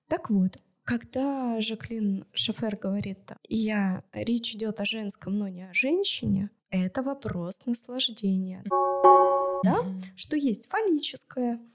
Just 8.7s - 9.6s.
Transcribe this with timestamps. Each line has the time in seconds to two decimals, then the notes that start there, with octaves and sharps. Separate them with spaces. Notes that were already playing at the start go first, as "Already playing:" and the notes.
Already playing: F#4 C#5 G#5 C#6
9.04 F#4 C#5 G#5 C#6